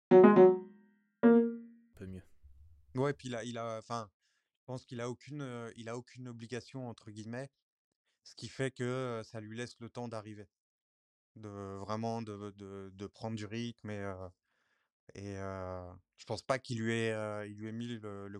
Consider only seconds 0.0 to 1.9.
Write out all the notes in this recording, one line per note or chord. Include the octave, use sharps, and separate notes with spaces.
F#3
G#3
F#3
A#3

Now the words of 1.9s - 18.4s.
peu mieux. Ouais, puis a, il a, enfin, je pense qu'il a aucune, euh, il a aucune obligation entre guillemets, ce qui fait que euh, ça lui laisse le temps d'arriver, de vraiment de, de, prendre du rythme et et euh, je pense pas qu'il lui ait, il lui ait mis le,